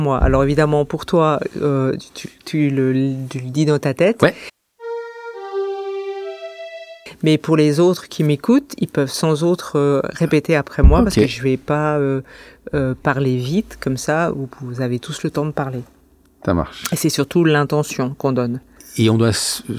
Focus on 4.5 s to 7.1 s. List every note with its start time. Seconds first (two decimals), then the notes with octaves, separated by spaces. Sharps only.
4.78 A#4
5.32 G4
6.19 E5